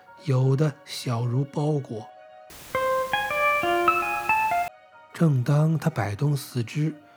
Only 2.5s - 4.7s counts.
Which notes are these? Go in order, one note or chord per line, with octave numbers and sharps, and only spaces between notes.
C5
G#5
D5
F4
E6
G#5
A5
F5